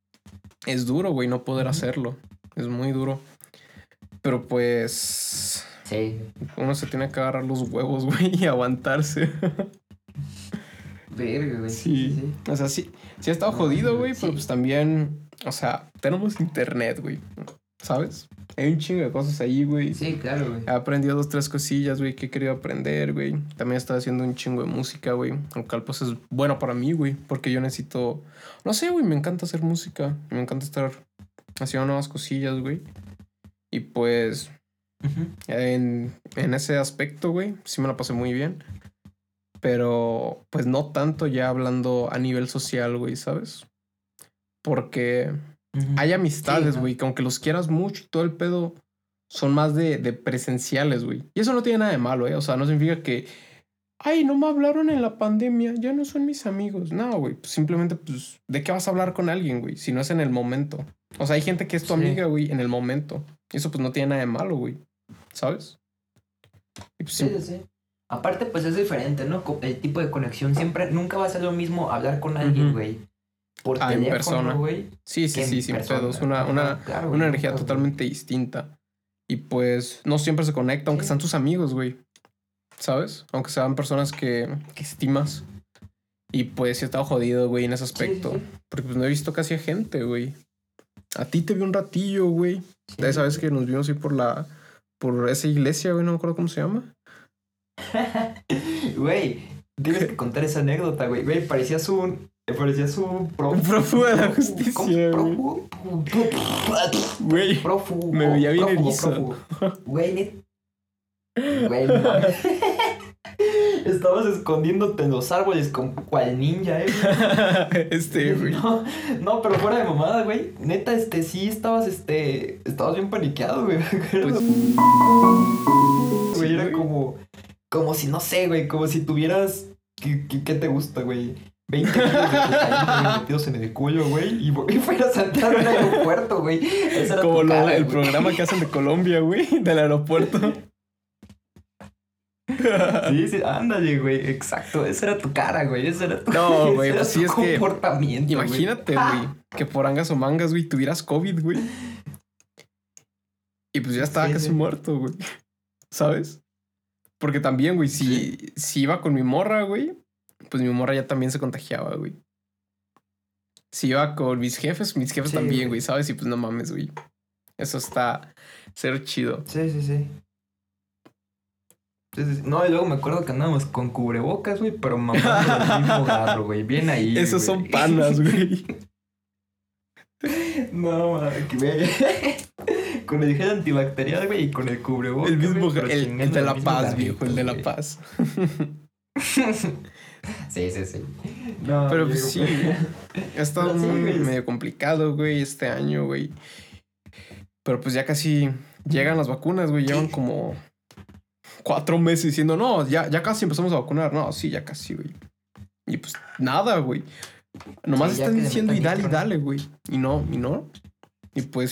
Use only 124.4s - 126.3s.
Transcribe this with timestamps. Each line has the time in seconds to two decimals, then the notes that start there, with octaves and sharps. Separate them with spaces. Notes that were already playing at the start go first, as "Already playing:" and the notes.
Already playing: A#3
124.48 B2
124.63 B2
124.78 B2 B5
124.93 B2
125.01 B5
125.07 A#3
125.22 F#3 C#6
125.37 B2
125.52 B2
125.67 C#3 B5
125.81 C#3
125.97 B3
126.11 G#3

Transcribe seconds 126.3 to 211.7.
sí. Era como, como si, no sé, güey, como si tuvieras, ¿qué, qué, qué te gusta, güey? 20 kilos de cocaína, güey, metidos en el cuello, güey, y, y fueras a entrar al aeropuerto, güey. Como lo- cara, el güey. programa que hacen de Colombia, güey, del aeropuerto. Sí, sí, ándale, güey, exacto. Esa era tu cara, güey. Esa era tu, No, ese güey, era pues sí es que- comportamiento, güey. Imagínate, güey, que por angas o mangas, güey, tuvieras COVID, güey. Y pues ya estaba Sí, casi sí. muerto, güey. ¿Sabes? Porque también, güey, si, si iba con mi morra, güey, pues mi morra ya también se contagiaba, güey. Si iba con mis jefes, mis jefes Sí, también, güey. ¿sabes? Y pues no mames, güey. Eso está ser chido. Sí, sí, sí. No, y luego me acuerdo que andábamos con cubrebocas, güey, pero mamando el mismo garro, güey. Bien ahí. Esos güey. son panas, güey. No, madre, que. Con el gel antibacterial, güey, y con el cubrebocas. El mismo, güey, el, el de la paz, garrito, viejo, el de la paz. Sí, sí, sí. No, Pero pues sí. Ha estado muy medio complicado, güey, este año, güey. Pero pues ya casi llegan las vacunas, güey. Llevan como cuatro meses diciendo, no, ya, ya casi empezamos a vacunar. No, sí, ya casi, güey. Y pues nada, güey. Nomás Sí, están diciendo y dale, y dale, güey. Y no, y no. Y pues